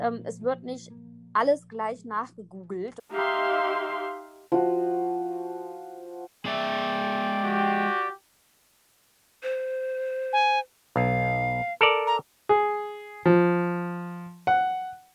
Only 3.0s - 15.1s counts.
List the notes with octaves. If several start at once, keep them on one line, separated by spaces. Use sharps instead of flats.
D#4 G4 E5 F5 C6
F3 F#4
G#3 D5 E5 G5
F#4 G4
C5
G#5
B1 F5
A4 A#4 D5
A#5
G#4
F3
F#5